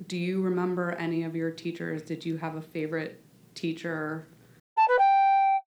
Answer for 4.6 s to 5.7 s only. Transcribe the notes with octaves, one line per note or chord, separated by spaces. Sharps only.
A5
B4
G5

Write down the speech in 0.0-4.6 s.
do you remember any of your teachers? Did you have a favorite teacher